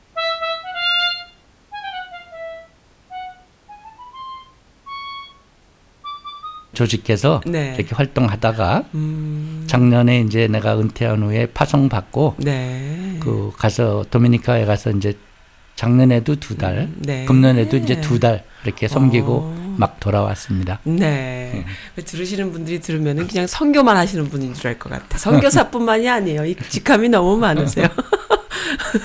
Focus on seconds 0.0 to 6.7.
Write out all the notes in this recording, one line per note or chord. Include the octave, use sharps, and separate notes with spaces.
E5
E5
F#5
F5
G#5
G5
F#5
F5
E5
F#5
G#5
A5
B5
C6
C#6
D6
D6
D#6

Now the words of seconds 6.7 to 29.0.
조직해서 네. 이렇게 활동하다가 음. 작년에 이제 내가 은퇴한 후에 파송 받고 네. 그 가서 도미니카에 가서 이제 작년에도 두 달, 네. 금년에도 이제 두달 이렇게 섬기고 어. 막 돌아왔습니다. 네. 들으시는 분들이 들으면은 그냥 선교만 하시는 분인 줄알것 같아. 선교사뿐만이 아니에요. 이 직함이 너무 많으세요.